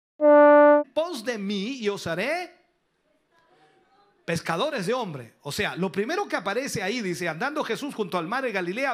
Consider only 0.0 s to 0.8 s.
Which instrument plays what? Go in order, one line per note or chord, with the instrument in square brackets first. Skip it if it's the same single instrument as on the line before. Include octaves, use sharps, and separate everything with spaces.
[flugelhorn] D4